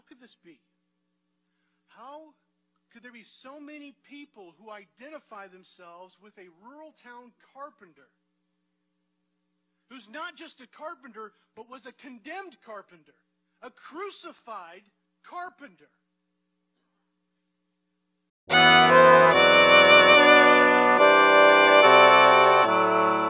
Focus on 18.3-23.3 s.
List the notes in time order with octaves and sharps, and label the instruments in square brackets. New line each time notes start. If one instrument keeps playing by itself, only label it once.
[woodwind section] F#2 E3 B3 [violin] F#5
[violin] C5
[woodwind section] E2 B2 F#3 C4 F#4 [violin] D5
[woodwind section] B2 F#3 B3 D4
[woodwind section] E3 G3 D4 G4 C5 [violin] D5
[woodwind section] C3 G3 C4 F#4 A4
A2 F#3 A3 E4